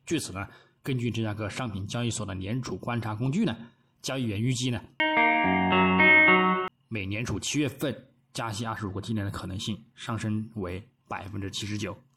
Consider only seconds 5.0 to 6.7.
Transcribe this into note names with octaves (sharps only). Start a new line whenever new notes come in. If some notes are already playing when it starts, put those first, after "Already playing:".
Already playing: D#4
A#3
F#2
F#3
D#4
F#3